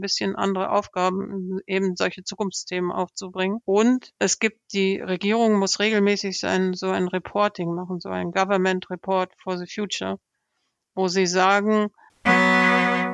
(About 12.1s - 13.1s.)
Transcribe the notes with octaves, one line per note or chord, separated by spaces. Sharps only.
F#3 B3